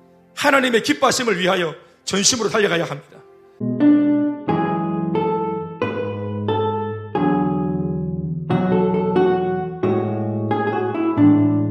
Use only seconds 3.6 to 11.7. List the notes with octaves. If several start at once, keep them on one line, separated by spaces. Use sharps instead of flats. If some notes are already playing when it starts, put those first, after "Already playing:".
Already playing: B2 G#3
D4
F#2 E3 G#3 G#4
A4
G#2 G#3 B4
A4
E2 D3 F#3 G#4
E2 B2 F#3 F#4
A4
A4
F#4
A2 G#3 F#4
G#4
G#4
F#4
E4
A2 E3 G#3 D4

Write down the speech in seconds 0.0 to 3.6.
하나님의 기뻐하심을 위하여 전심으로 달려가야 합니다.